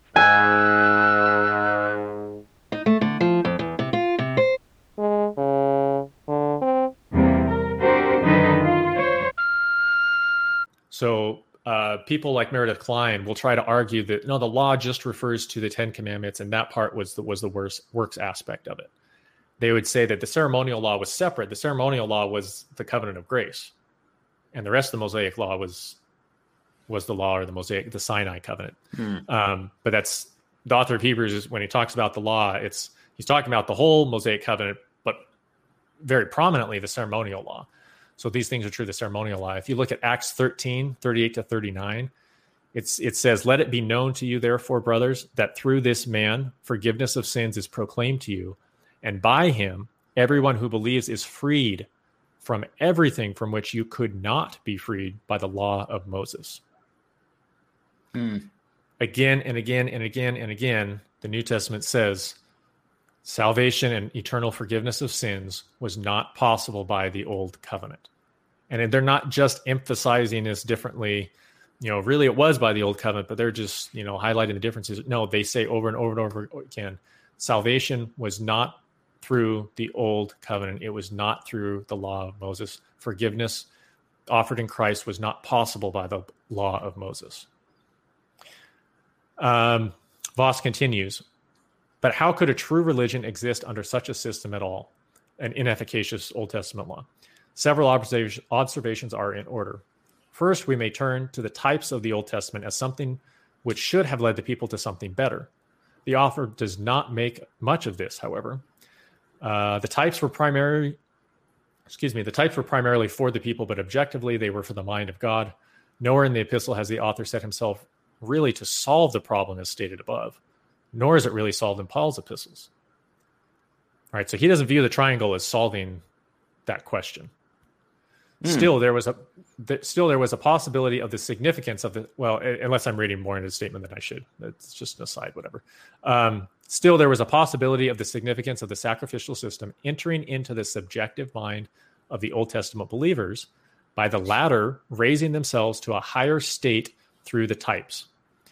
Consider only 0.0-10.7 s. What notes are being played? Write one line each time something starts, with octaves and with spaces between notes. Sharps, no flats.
G#2 G#5 E6 F#6
D#4
A3
D3
F3
F2
E2
C3
F4
C3
C5
G#3
C#3
D3
C4
E2 C3 G3 A#3
A#4
C4 D4 F#4 G4 A#4 C5
F#2 D3 D#3 D#4 B4
F4
C5 C#5
F6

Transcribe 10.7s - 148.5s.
So uh, people like Meredith Kline will try to argue that no, the law just refers to the Ten Commandments, and that part was the was the worst works aspect of it they would say that the ceremonial law was separate. The ceremonial law was the covenant of grace, and the rest of the Mosaic law was was the law or the Mosaic, the Sinai covenant. Hmm. Um, but that's the author of Hebrews is when he talks about the law, it's he's talking about the whole Mosaic covenant, but very prominently the ceremonial law. So these things are true the ceremonial law. If you look at Acts 13, 38 to 39, it's it says, Let it be known to you, therefore, brothers, that through this man forgiveness of sins is proclaimed to you and by him, everyone who believes is freed from everything from which you could not be freed by the law of Moses. Mm. Again and again and again and again, the New Testament says salvation and eternal forgiveness of sins was not possible by the old covenant. And they're not just emphasizing this differently. You know, really it was by the old covenant, but they're just, you know, highlighting the differences. No, they say over and over and over again salvation was not through the old covenant. It was not through the law of Moses. Forgiveness offered in Christ was not possible by the law of Moses. Um, Vos continues, but how could a true religion exist under such a system at all? An inefficacious Old Testament law. Several observations are in order. First, we may turn to the types of the Old Testament as something which should have led the people to something better. The author does not make much of this, however. Uh, the types were primarily, excuse me, the types were primarily for the people, but objectively they were for the mind of God. Nowhere in the epistle has the author set himself really to solve the problem as stated above, nor is it really solved in Paul's epistles. All right, so he doesn't view the triangle as solving that question. Mm. Still, there was a still there was a possibility of the significance of the well, unless I'm reading more into the statement than I should. It's just an aside, whatever. Um, Still, there was a possibility of the significance of the sacrificial system entering into the subjective mind of the Old Testament believers by the latter raising themselves to a higher state through the types.